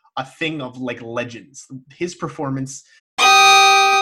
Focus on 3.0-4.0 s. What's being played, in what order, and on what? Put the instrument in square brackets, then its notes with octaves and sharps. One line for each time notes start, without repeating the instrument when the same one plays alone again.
[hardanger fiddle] G4 D#6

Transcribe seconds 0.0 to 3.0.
a thing of like legends. His performance